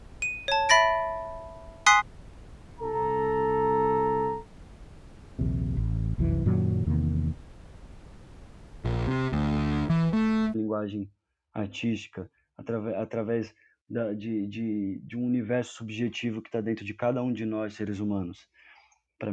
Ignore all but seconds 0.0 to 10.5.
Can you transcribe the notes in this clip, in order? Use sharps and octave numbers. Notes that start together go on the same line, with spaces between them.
D#7
C#5 A5
E5 B5 A6 A#6 D7
G#5 C6 D#6 F#6 B6 C7
C2 A4 A#5
A#1 D#2 C3
A1
F1 C2 F#2 E3
F#2 A#2 D#3 F#3
E2 C3 D#3 A#3
A#1
C3
D2
E3
A3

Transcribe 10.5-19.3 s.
linguagem artística, através, através da, de, de, de um universo subjetivo que está dentro de cada um de nós, seres humanos. Para